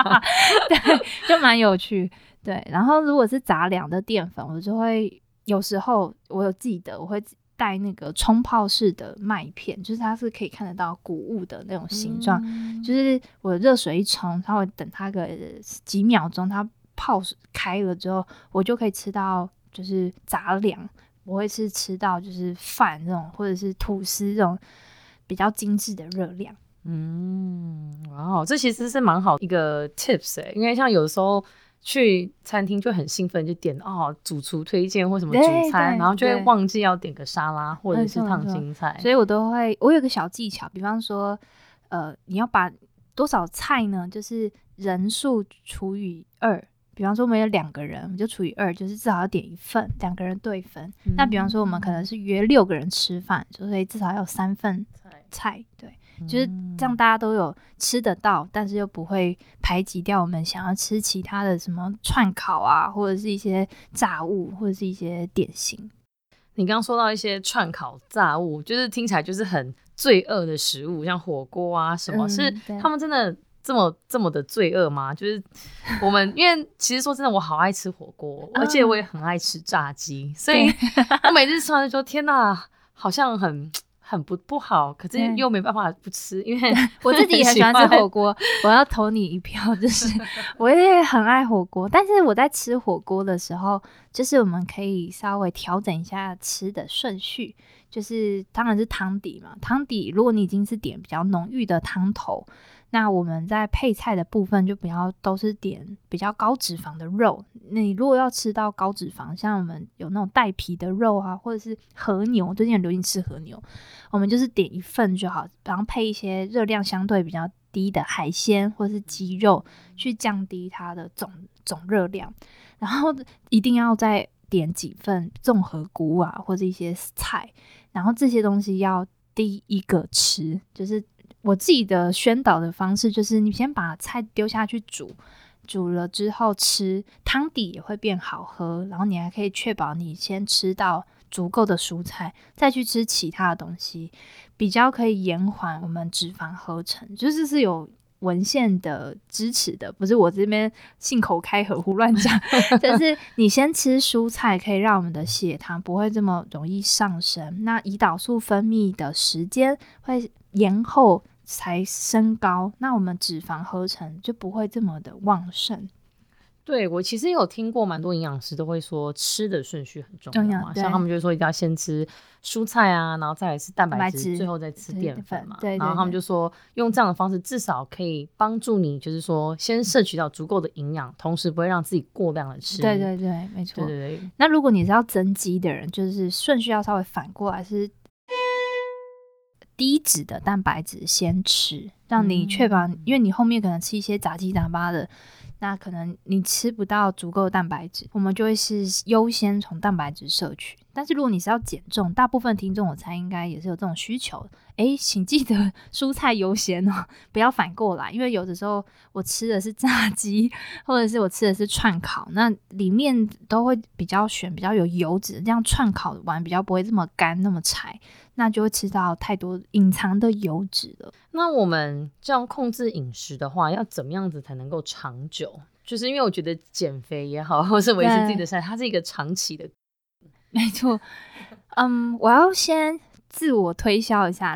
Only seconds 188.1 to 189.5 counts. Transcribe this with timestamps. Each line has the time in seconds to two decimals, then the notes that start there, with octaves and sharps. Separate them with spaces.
188.30 B4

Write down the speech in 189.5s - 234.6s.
低脂的蛋白质先吃，让你确保，因为你后面可能吃一些杂七杂八的，那可能你吃不到足够的蛋白质，我们就会是优先从蛋白质摄取。但是如果你是要减重，大部分听众我猜应该也是有这种需求。诶，请记得蔬菜优先哦，不要反过来，因为有的时候我吃的是 炸鸡，或者是我吃的是串烤，那里面都会比较选比较有油脂，这样串烤完比较不会这么干那么柴，那就会吃到太多隐藏的油脂了。那我们这样控制饮食的话，要怎么样子才能够长久？就是因为我觉得减肥也好，或是维持自己的身材，它是一个长期的。没错，嗯，我要先自我推销一下。